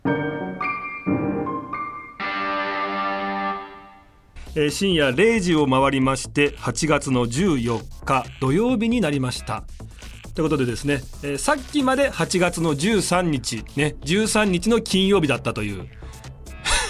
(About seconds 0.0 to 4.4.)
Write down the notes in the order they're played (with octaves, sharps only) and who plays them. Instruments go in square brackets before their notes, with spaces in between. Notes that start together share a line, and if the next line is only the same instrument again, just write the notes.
[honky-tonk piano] G1 D4 A#4 G6 C#7
F#3
D6 C7 D7
E2 G2 A#2 D3 D#3 C4
C6
D6 C7
[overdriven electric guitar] G3 D4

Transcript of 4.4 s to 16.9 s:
えー深夜0時を回りまして8月の14日土曜日になりました。ということでですね、えーさっきまで8月の13日ね13日の金曜日だったという